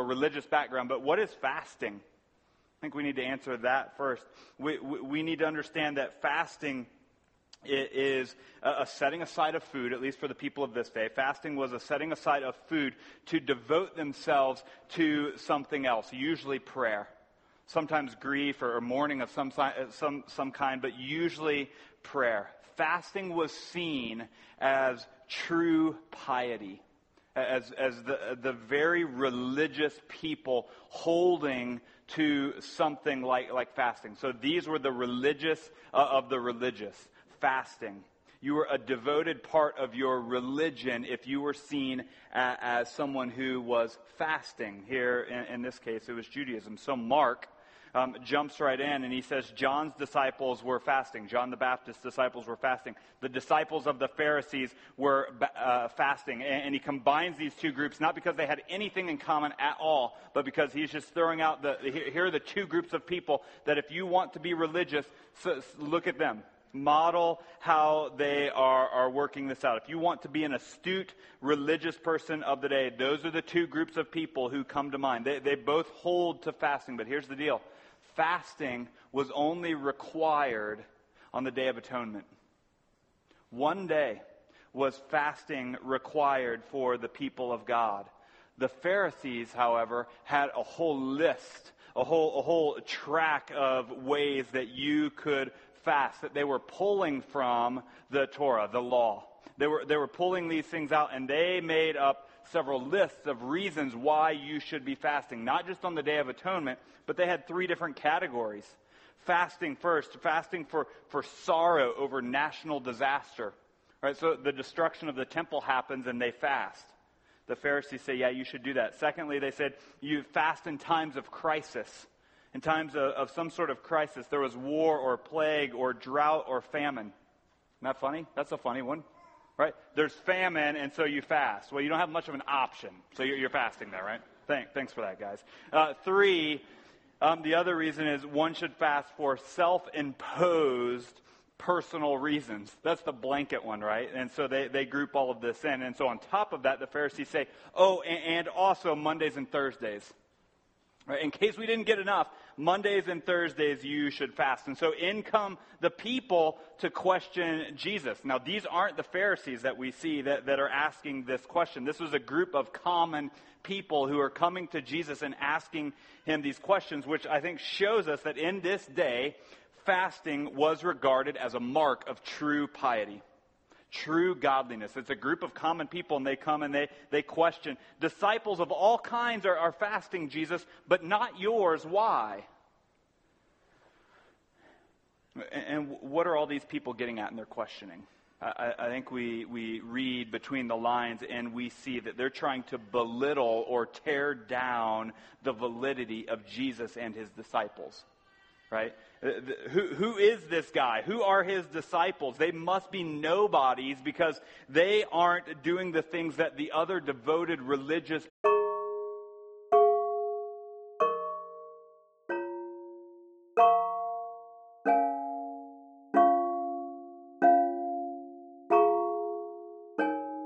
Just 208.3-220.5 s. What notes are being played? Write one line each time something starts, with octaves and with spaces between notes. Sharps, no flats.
G#4 D#5 A#5 C#6
G#4 F5 C#6
A#4 D#5 C#6
F4 C#5 A#5
A#4 F5 A#5 C#6
C#4 A#4 C#5 F5 G#5
C#4 F4 C#5 F5 C#6
C#4 F4 C#5 F5
F4 G#4 F5 A#5 C#6
D#4 A#4 C#5 G#5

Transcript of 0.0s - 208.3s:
religious background, but what is fasting? I think we need to answer that first. We, we, we need to understand that fasting is a setting aside of food, at least for the people of this day. Fasting was a setting aside of food to devote themselves to something else, usually prayer. Sometimes grief or mourning of some, some, some kind, but usually prayer. Fasting was seen as true piety, as, as the, the very religious people holding to something like, like fasting. So these were the religious uh, of the religious, fasting. You were a devoted part of your religion if you were seen as, as someone who was fasting. Here, in, in this case, it was Judaism. So Mark um, jumps right in and he says John's disciples were fasting. John the Baptist's disciples were fasting. The disciples of the Pharisees were uh, fasting. And, and, he combines these two groups not because they had anything in common at all, but because he's just throwing out the, here are the two groups of people that if you want to be religious, so, look at them model how they are, are working this out. If you want to be an astute religious person of the day, those are the two groups of people who come to mind. They, they both hold to fasting, but here's the deal fasting was only required on the Day of Atonement. One day was fasting required for the people of God. The Pharisees, however, had a whole list, a whole, a whole track of ways that you could fast, that they were pulling from the Torah, the law. They were, they were pulling these things out, and they made up several lists of reasons why you should be fasting, not just on the Day of Atonement, but they had three different categories. Fasting first, fasting for, for sorrow over national disaster. Right, so the destruction of the temple happens and they fast. The Pharisees say, yeah, you should do that. Secondly, they said, you fast in times of crisis. In times of, of some sort of crisis, there was war or plague or drought or famine. Isn't that funny? That's a funny one right? There's famine, and so you fast. Well, you don't have much of an option, so you're, you're fasting there, right? Thank, thanks for that, guys. Uh, three, um, the other reason is one should fast for self imposed personal reasons. That's the blanket one, right? And so they, they group all of this in. And so on top of that, the Pharisees say, oh, and, and also Mondays and Thursdays. Right? In case we didn't get enough, Mondays and Thursdays you should fast. And so in come the people to question Jesus. Now, these aren't the Pharisees that we see that, that are asking this question. This was a group of common people who are coming to Jesus and asking him these questions, which I think shows us that in this day, fasting was regarded as a mark of true piety true godliness. It's a group of common people, and they come and they, they question. Disciples of all kinds are, are fasting, Jesus, but not yours. Why? And what are all these people getting at in their questioning? I, I, think we, we read between the lines and we see that they're trying to belittle or tear down the validity of Jesus and his disciples right? Uh, who, who is this guy? Who are his disciples? They must be nobodies because they aren't doing the things that the other devoted religious